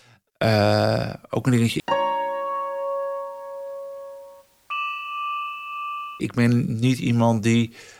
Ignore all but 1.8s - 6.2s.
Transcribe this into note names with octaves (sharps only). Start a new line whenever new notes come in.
C#5 A#5
D6 D#7 E7 F#7